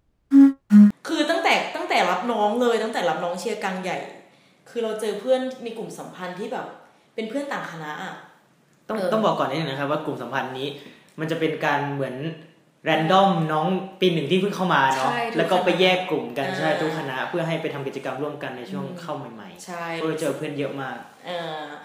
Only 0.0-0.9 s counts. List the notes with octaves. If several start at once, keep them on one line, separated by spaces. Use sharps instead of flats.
C#4
G#3